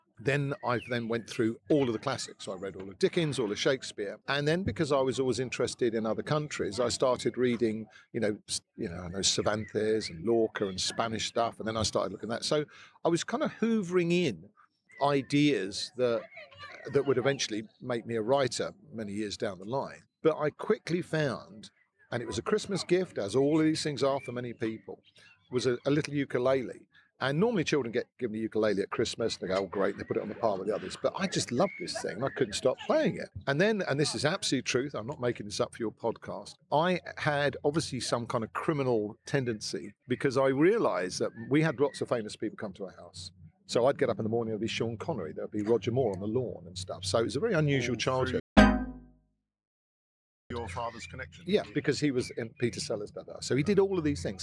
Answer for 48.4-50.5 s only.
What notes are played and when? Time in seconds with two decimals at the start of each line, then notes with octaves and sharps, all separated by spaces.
48.57 G#1 G#3 B3 C4 D#5 G6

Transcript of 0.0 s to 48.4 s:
Then I then went through all of the classics. I read all of Dickens, all of Shakespeare, and then because I was always interested in other countries, I started reading, you know, you know, I know Cervantes and Lorca and Spanish stuff, and then I started looking at that. So I was kind of hoovering in ideas that that would eventually make me a writer many years down the line. But I quickly found, and it was a Christmas gift, as all of these things are for many people, was a, a little ukulele. And normally children get given a ukulele at Christmas and they go, oh, great, they put it on the palm of the others. But I just loved this thing. and I couldn't stop playing it. And then, and this is absolute truth, I'm not making this up for your podcast, I had obviously some kind of criminal tendency because I realized that we had lots of famous people come to our house. So I'd get up in the morning, there'd be Sean Connery, there'd be Roger Moore on the lawn and stuff. So it was a very unusual all childhood.